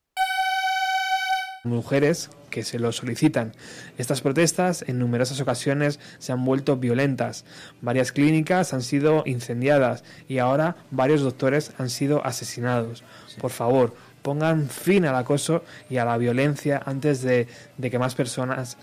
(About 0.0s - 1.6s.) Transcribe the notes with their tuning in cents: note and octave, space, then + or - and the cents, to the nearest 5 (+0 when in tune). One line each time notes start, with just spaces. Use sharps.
F#5 +45